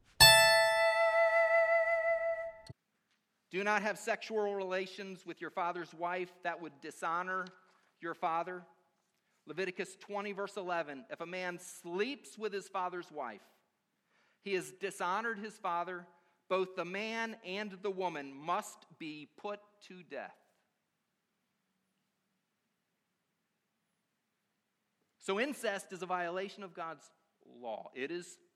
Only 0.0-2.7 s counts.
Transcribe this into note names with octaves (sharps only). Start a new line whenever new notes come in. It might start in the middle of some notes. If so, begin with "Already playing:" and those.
E5 A5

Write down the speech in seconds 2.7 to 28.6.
do not have sexual relations with your father's wife, that would dishonor your father. Leviticus 20, verse 11 If a man sleeps with his father's wife, he has dishonored his father. Both the man and the woman must be put to death. So, incest is a violation of God's law. It is